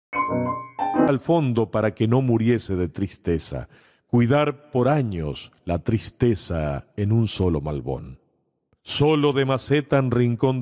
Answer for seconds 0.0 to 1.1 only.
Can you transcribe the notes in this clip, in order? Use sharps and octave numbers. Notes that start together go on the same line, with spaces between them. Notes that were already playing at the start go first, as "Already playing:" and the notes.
C6 C#7
F#1 B2
C6
G5 A5
E3 C4 D#4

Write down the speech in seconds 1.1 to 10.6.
al fondo para que no muriese de tristeza, cuidar por años la tristeza en un solo malbón. Solo de maceta en rincón